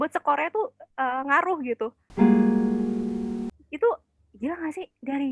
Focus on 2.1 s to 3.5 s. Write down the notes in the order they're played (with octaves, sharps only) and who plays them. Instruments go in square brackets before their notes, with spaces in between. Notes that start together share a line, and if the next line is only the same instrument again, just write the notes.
[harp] G3 G#3 A#3 F4 F#4 G#4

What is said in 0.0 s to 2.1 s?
buat sekorea tuh eh, ngaruh gitu.